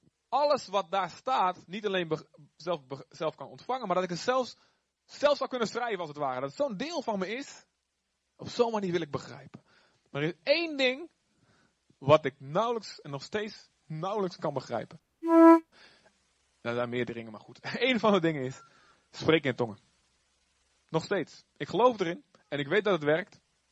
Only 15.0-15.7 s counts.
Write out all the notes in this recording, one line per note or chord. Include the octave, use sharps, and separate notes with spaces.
E4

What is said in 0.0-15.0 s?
alles wat daar staat niet alleen zelf, zelf kan ontvangen, maar dat ik het zelfs, zelf zou kunnen schrijven als het ware. Dat het zo'n deel van me is. Op zo'n manier wil ik begrijpen. Maar er is één ding wat ik nauwelijks en nog steeds nauwelijks kan begrijpen.